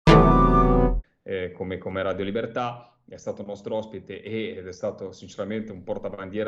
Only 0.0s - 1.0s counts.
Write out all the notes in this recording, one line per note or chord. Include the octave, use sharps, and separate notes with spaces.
E1 C3 D#3 E3 F#3 A3 B3 D6